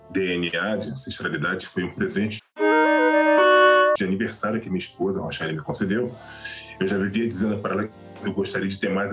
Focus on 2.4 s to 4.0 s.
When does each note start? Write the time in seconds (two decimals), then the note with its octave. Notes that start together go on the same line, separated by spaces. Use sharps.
2.59 D#4 G#4
2.72 A#4
2.86 D5
2.99 B4
3.12 D5
3.25 D5
3.38 F#4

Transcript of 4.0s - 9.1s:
de aniversário que minha esposa, a Rochelle, me concedeu. Eu já vivia dizendo para ela eu gostaria de ter mais